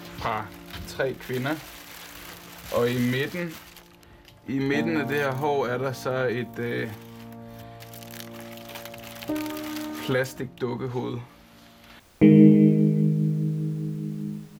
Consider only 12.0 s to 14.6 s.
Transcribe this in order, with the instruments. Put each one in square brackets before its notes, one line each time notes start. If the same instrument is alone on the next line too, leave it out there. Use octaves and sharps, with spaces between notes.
[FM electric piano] D#3 G#3